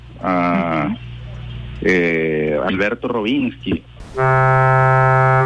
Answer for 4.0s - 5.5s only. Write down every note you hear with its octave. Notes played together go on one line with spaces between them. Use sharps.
C3